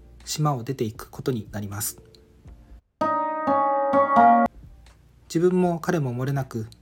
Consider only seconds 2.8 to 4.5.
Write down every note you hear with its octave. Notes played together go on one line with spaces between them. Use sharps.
D#4
C#4
C#4
A#3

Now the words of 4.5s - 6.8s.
自分も彼も漏れなく